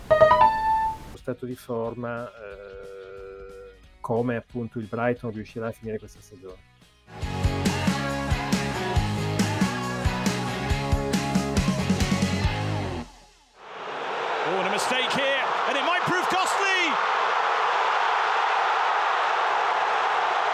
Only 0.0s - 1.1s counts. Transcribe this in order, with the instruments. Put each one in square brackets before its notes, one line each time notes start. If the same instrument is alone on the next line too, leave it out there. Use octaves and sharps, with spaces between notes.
[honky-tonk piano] D#5
D#5
B5
A5